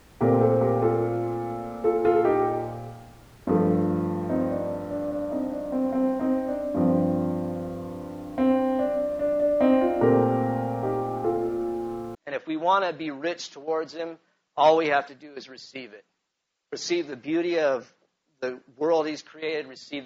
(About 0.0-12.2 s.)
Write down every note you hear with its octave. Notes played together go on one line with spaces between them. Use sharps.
A#2 A3 C4 G4 A#4
A4 C5
G4 A#4
F4 A4
F4 A4
F4 A4
A4
D#4 G4
G2 F3 A3
C4 D#4
D4
D4
D4
C4 D#4
D4
C4
C4
C4 D#4
D4
G2 F3 C4
C4
D4
D4
D4
C4 D#4
D4 F4
A#2 A3 C4 G4 A#4
D#4 G4
F4 A4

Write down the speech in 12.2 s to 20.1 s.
And if we want to be rich towards Him, all we have to do is receive it. Receive the beauty of the world He's created, receive